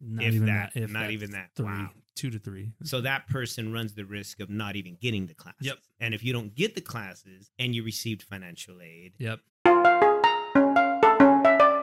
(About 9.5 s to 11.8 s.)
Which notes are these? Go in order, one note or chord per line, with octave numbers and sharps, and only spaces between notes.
F4
F5
G#4
A#5
C#4
F5
A4
C#4
E5
D5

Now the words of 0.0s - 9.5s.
Not if even that. that. If not even that. Three, Wow. Two to three. So that person runs the risk of not even getting the classes. Yep. And if you don't get the classes and you received financial aid, Yep.